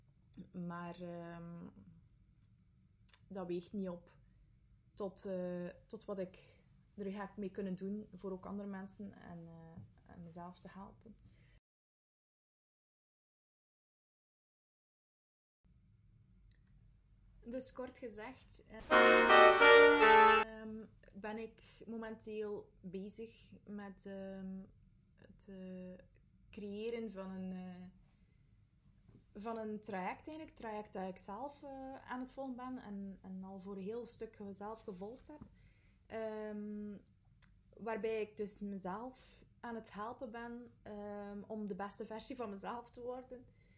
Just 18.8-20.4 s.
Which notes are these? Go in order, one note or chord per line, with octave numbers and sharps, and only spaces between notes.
A#3 C4 D#4 F4 F#4
F#4 G4 A4 D5 D#5
D4 A#4
A3 G#4 A4